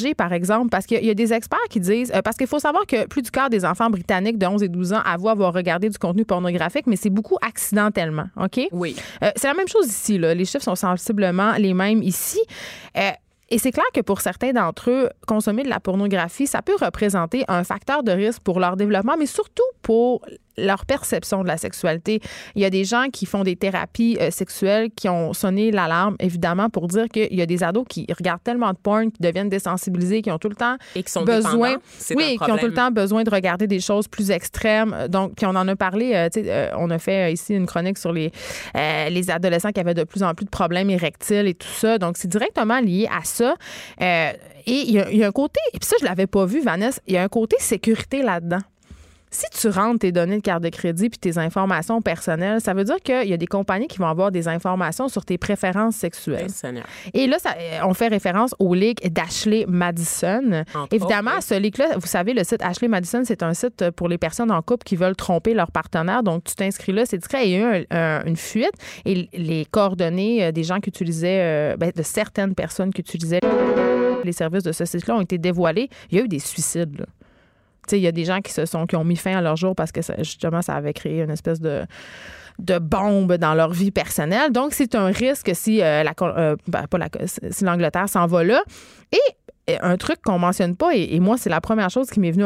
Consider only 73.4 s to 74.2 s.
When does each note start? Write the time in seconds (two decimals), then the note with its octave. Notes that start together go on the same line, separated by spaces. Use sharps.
73.42 A3 B3
73.51 G#3
73.59 F#3
73.66 G#3
73.76 F#3 B3